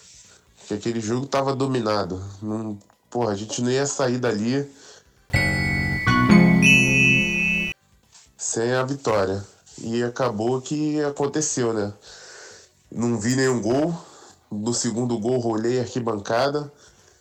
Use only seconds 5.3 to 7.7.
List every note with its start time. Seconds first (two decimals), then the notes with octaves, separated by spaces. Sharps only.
5.33 F#1 D#2 B6 C#7
6.07 B1 A#2 C#6 F#6
6.29 C2 F3 G#3 C#7
6.63 D#7 E7 F#7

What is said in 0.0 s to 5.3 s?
Que aquele jogo tava dominado. Não, porra, a gente não ia sair dali